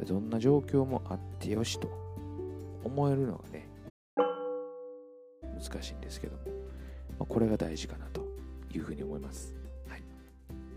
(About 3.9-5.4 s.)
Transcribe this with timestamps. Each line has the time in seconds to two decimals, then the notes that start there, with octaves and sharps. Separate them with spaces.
4.17 D4 B4 C#6